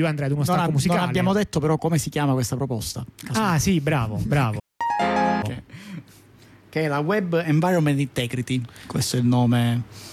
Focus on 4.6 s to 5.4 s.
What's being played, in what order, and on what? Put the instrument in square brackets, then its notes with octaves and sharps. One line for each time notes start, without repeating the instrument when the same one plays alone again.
[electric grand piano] A#5
G#5
F2 F3 G#3 F5
G#5